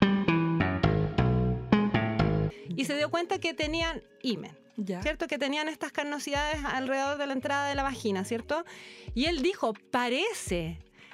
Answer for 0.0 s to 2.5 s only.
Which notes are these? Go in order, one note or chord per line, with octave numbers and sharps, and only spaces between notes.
G3
E3
F#2
G#1
B1
G#3
A2
G#1